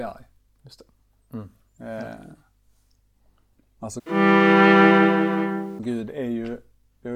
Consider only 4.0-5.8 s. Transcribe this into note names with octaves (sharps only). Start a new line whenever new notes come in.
E3 G3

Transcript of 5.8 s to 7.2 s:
Gud är ju, jag